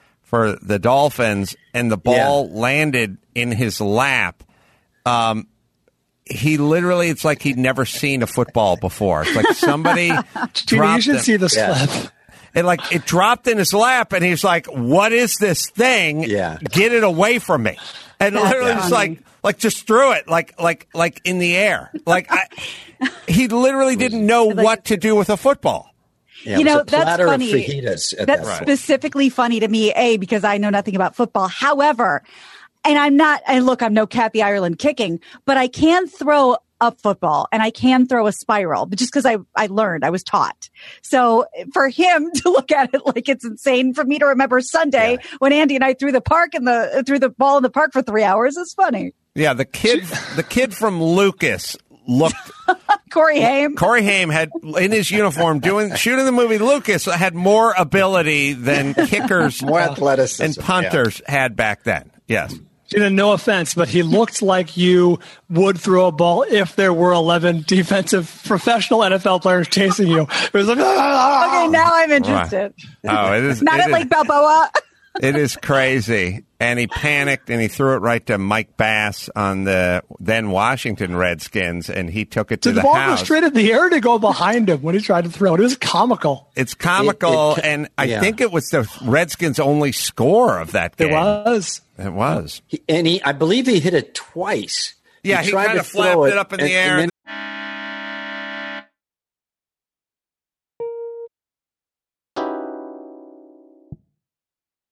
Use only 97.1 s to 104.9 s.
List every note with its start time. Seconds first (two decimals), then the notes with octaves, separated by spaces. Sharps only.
97.27 G#3 C#4 D#4 D5 E5
100.80 A#4
102.36 C#4 D#4 E4 F#4 G4 B4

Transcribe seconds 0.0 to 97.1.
for the Dolphins and the ball landed in his lap. Um, he literally, it's like he'd never seen a football before. It's like somebody Gina, you should him. see this Yeah. clip. It like it dropped in his lap, and he's like, "What is this thing? Yeah. get it away from me!" And literally, just like like just threw it like like like in the air. Like I, he literally didn't know what to do with a football. Yeah, you know that's platter funny. of That's that specifically funny to me, a because I know nothing about football. However, and I'm not. And look, I'm no Kathy Ireland kicking, but I can throw a football and I can throw a spiral, but just because I I learned, I was taught. So for him to look at it like it's insane for me to remember Sunday when Andy and I threw the park in the threw the ball in the park for three hours is funny. Yeah, the kid, the kid from Lucas looked. Corey Haim. Corey Haim had in his uniform doing shooting the movie. Lucas had more ability than kickers More athleticism. and punters had back then. Yes. Gina, no offense, but he looked like you would throw a ball if there were 11 defensive professional NFL players chasing you. It was like, "Ah!" Okay, now I'm interested. Oh, it is. Not it at is- Lake Balboa. It is crazy. And he panicked and he threw it right to Mike Bass on the then Washington Redskins, and he took it to Did the the ball go house. straight in the air to go behind him when he tried to throw it? It was comical. It's comical, It- it- and I yeah. think it was the Redskins' only score of that game. It was. It was. He- and he, I believe he hit it twice. Yeah, he, tried kind to of flapped throw it up in the and, air, and